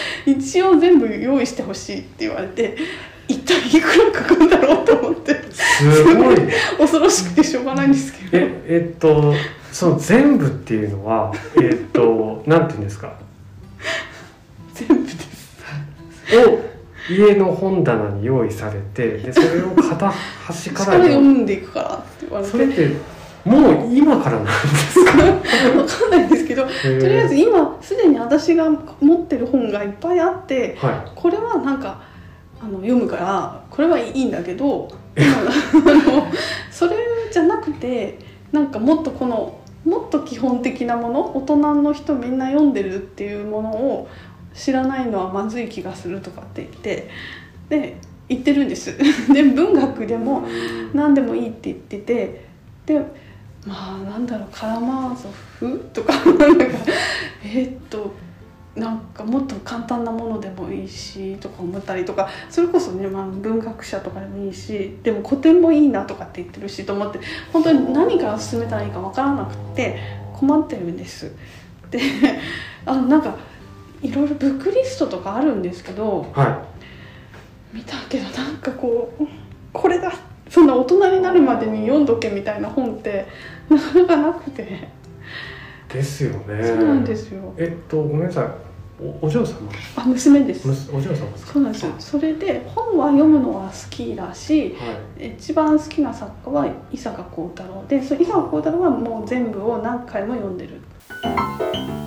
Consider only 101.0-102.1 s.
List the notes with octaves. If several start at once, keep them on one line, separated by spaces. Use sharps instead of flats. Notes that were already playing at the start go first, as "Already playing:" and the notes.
F#6
E2 A3 G4 F5 F#7
C#2 A5 C6 E6 C7
E4 F#4 A4 C5 D#5 E5
C2 F#7 G7
D2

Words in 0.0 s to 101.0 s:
一応全部用意してほしいって言われて一体いくらかかるんだろうと思って。すごい。恐ろしくてしょうがないんですけど。ええっとその全部っていうのはえっとなんていうんですか？全部です。を家の本棚に用意されてでそれを片端か力ら読んでいくからって言われて。それってもう今からなんですか？わかんないんですけどととりあえず今すでに私が持ってる本がいっぱいあってはこれはなんかあの読むからこれはいいんだけどそれじゃなくてなんかもっとこのもっと基本的なもの大人の人みんな読んでるっていうものを知らないのはまずい気がするとかって言ってで言ってるんです。で文学でも何でもいいって言っててでまあなんだろうカラマーゾフとか なんかえーっとなんかもっと簡単なものでもいいしとか思ったりとかそれこそね、まあ、文学者とかでもいいしでも古典もいいなとかって言ってるしと思って本当に何から進めたらいいか分からなくて困ってるんです。であのなんかいろいろブックリストとかあるんですけどは見たけどなんかこうこれだそんな大人になるまでに読んどけみたいな本ってなかなかなくて、いですよね。そうなんですよ。えっとごめんなさい。おお嬢様？あ娘です。お嬢様ですか？そうなんです。それで本は読むのは好きだしはい。一番好きな作家は伊坂幸太郎。でその伊坂幸太郎はもう全部を何回も読んでる